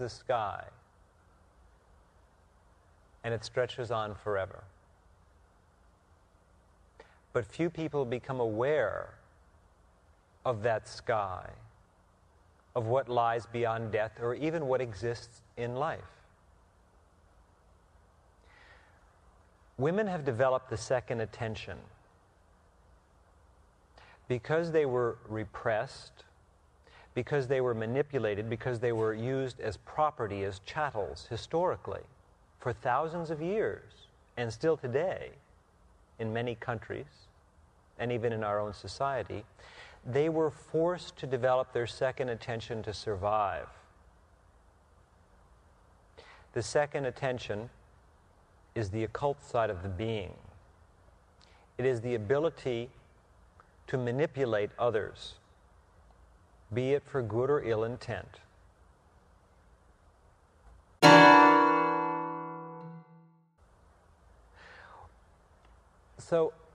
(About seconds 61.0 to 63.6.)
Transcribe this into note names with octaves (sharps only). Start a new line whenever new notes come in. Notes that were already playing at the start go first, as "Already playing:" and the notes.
E3 D4 F#4 A#4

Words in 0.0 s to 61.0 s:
the sky, and it stretches on forever. But few people become aware of that sky, of what lies beyond death, or even what exists in life. Women have developed the second attention because they were repressed because they were manipulated, because they were used as property, as chattels, historically, for thousands of years, and still today, in many countries, and even in our own society, they were forced to develop their second attention to survive. The second attention is the occult side of the being. It is the ability to manipulate others be it for good or ill intent.